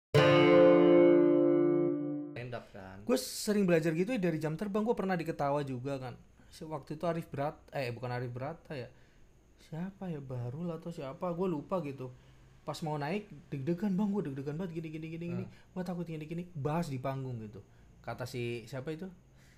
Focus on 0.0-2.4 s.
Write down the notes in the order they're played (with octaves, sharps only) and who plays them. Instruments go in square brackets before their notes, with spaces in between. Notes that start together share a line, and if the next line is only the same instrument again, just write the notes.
[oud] D3 F3